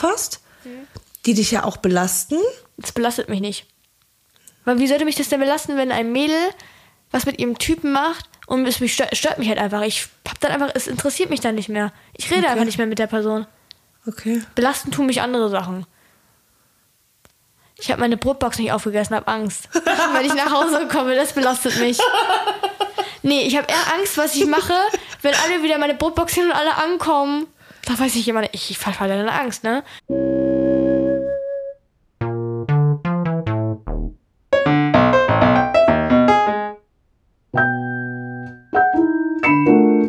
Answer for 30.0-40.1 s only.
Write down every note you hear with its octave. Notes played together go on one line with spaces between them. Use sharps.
C2 C#5
A#2
D3
F3
E3
A2
D#1
C#5
D3
B1
C5
A1
B1
G5
E5
D#2
B2
G#4
G#3
B2 G5 G6
G#4 F#5 G6
D#4 E4
D3 B5 C7 C#7 E7
A3 D4 F4 F#4 A#4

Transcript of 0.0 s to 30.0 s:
hast, die dich ja auch belasten? Das belastet mich nicht. Weil wie sollte mich das denn belasten, wenn ein Mädel was mit ihrem Typen macht und es mich stört, stört mich halt einfach. Ich hab dann einfach, es interessiert mich dann nicht mehr. Ich rede Okay. einfach nicht mehr mit der Person. Okay. Belasten tun mich andere Sachen. Ich habe meine Brotbox nicht aufgegessen, habe Angst. Wenn ich nach Hause komme, das belastet mich. Nee, ich habe eher Angst, was ich mache, wenn alle wieder meine Brotbox hin und alle ankommen. Da weiß ich immer, ich, ich verfalle dann Angst, ne?